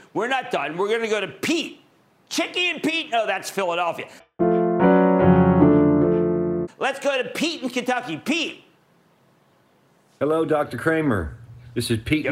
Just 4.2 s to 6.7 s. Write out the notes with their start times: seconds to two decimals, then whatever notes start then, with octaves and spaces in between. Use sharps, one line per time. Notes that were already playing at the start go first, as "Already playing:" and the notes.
4.39 F3 A3 F4
4.80 F#3 C#4 F#4 B4 D5
5.19 F2 C#3 F#3 C#4 F#4
5.59 D3 F3 A3 D4
6.01 F3 A3